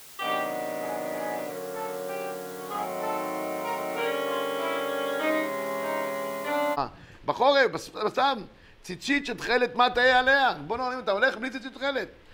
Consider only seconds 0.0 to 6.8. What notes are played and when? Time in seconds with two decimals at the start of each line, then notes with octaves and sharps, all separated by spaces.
0.18 C3 D#3 F#3 B3 D4 G4
0.82 G#4
1.13 G#4
1.44 D3 F#3 A#3 C#4
1.75 A4
2.07 G4
2.69 G#2 D#3 F#3 A3 C4 G#4
3.00 A4
3.63 A#4
3.94 D3 G3 A#3 C#4 A#4
4.26 F4
4.57 E4
5.19 C3 E3 G#3 C#4 D#4
5.81 D#4
6.43 C#3 F3 G#3 C4 D4